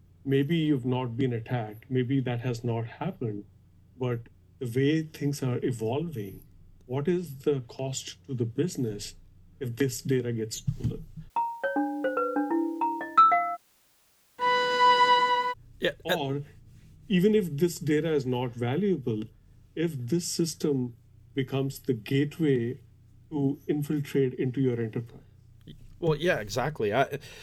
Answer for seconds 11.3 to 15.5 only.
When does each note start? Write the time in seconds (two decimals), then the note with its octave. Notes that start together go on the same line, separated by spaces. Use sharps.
11.36 A#5
11.64 C#5
11.76 D4
12.04 C5
12.17 B4
12.36 D4
12.51 E4
12.81 A#5
13.01 D#5
13.18 E6
13.32 F5
14.42 B4 B5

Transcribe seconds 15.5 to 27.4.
Yeah, or even if this data is not valuable, if this system becomes the gateway to infiltrate into your enterprise. Well, yeah, exactly. I,